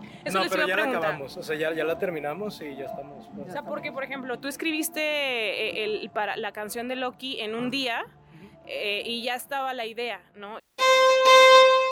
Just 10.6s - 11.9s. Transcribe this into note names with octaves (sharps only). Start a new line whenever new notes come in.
C5
C5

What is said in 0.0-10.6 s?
Eso no, pero ya la acabamos. O sea, ya, ya la terminamos y ya estamos. pues. O sea, porque, por ejemplo, tú escribiste eh, el, para la canción de Loki en un día eh, y ya estaba la idea, ¿no?